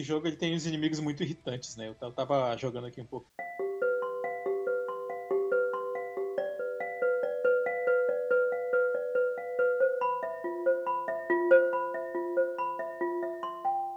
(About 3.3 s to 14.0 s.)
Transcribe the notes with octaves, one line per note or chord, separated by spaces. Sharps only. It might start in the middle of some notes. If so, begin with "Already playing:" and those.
F5
G4
B4
C6
F5
G4
B4
C6
F5
G4
B4
C6
F5
G4
D5
B4
F5
B4
D5
B4
F5
B4
D5
B4
F5
B4
D5
B4
F5
B4
C5
B5
E5
F4
C5
B5
E5
F4
C5
B5
E5
F4
C5
B5
E5
F4
E5
C6
G5